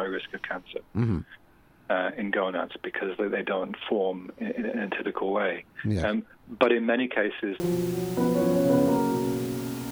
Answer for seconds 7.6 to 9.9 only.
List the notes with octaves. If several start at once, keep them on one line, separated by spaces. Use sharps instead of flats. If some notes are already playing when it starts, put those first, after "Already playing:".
Already playing: F3 F#3 F4
B2
F#3
F3 B3 B4
C#4 C#5
F3
C#4 C#5
C#3
B3 B4
F#3 A#3 A#4
B2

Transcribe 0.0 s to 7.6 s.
risk of cancer mm-hmm. uh, in gonads because they, they don't form in, in, a typical way. Yeah. Um, but in many cases,